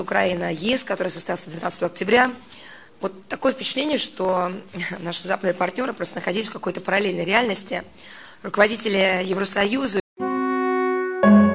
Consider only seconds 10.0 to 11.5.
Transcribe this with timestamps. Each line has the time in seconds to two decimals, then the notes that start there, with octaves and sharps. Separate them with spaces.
10.20 C4 F#4
11.23 F#2 G3 G#3 C#5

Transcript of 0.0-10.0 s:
Украина-ЕС, который состоялся 12 октября, вот такое впечатление, что наши западные партнеры просто находились в какой-то параллельной реальности. Руководители Евросоюза